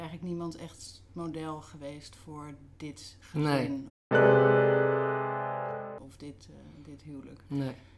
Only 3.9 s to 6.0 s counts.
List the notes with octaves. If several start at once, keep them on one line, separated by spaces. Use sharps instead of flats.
C3 G#3 A4 B4 D5 F#6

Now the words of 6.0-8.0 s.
of dit, uh, dit huwelijk. Nee.